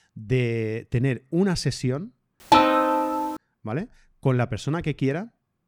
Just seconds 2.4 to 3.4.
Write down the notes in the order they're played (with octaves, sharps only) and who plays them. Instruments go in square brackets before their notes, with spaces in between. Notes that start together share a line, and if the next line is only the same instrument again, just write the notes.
[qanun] C4 D#4 B4 [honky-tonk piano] A5 E6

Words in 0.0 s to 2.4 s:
de tener una sesión,